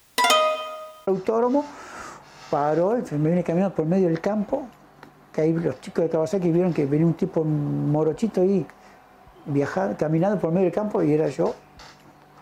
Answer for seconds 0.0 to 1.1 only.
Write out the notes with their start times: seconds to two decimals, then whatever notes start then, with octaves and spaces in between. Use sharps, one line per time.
0.18 B5
0.24 F5
0.30 D#5